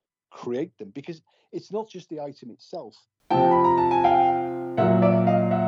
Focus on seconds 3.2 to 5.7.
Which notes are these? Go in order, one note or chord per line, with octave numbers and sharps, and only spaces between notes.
C3 F3 G5 A5
B5
A#5
A5
G#5
F5 G5
A#2 F#3 E5 F#5
D5 E5
D#5 F5
E5 F#5